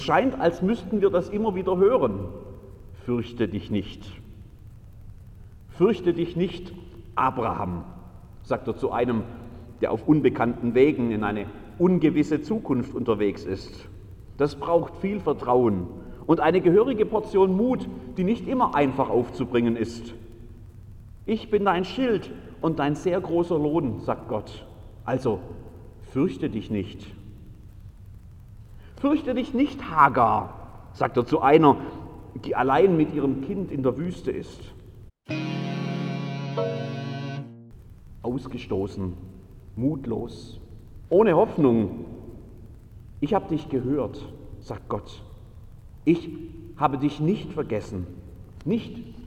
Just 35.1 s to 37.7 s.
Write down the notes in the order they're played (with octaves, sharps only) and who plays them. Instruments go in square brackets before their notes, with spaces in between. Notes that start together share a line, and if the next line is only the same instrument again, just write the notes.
[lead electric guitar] C#3 [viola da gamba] F3 G3 A3 [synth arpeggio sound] D#4 D#7
[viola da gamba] A#2 [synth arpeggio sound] A#4 C#5 E5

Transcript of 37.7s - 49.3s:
ausgestoßen, mutlos, ohne Hoffnung. Ich habe dich gehört, sagt Gott. Ich habe dich nicht vergessen, nicht